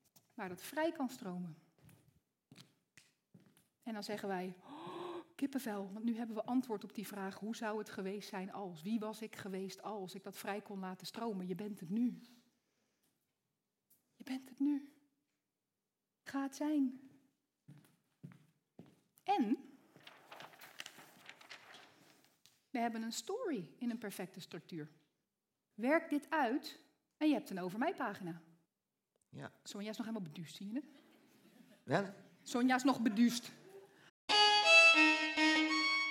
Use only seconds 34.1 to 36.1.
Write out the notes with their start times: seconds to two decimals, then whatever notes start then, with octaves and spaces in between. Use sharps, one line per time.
34.29 G#4
34.64 E5
34.95 D#4
35.37 D#4
35.69 C#6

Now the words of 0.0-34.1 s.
Waar dat vrij kan stromen. En dan zeggen wij, oh, kippenvel, want nu hebben we antwoord op die vraag, hoe zou het geweest zijn als? Wie was ik geweest als ik dat vrij kon laten stromen? Je bent het nu. Bent het nu. Ga het zijn. En we hebben een story in een perfecte structuur. Werk dit uit en je hebt een over mij pagina. Ja. Sonja is nog helemaal beduust, zie je het? ja? Sonja is nog beduust.